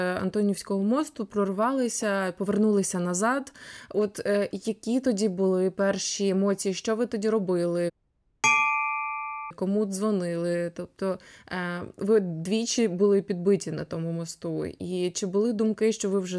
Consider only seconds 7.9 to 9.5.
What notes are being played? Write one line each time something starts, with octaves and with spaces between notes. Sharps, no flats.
A5 D6 C7 D7 D#7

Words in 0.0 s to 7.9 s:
Антонівського мосту, прорвалися, повернулися назад? От е, які тоді були перші емоції? Що ви тоді робили?